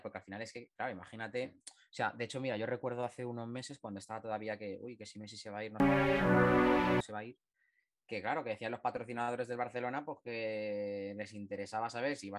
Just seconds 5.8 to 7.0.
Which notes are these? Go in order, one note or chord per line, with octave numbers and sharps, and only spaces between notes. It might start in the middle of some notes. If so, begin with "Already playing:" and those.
Already playing: C#3 G3 C#4
B2 F#3 B3 D4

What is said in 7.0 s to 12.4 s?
se va a ir, que claro, que decían los patrocinadores del Barcelona, pues que les interesaba saber si iba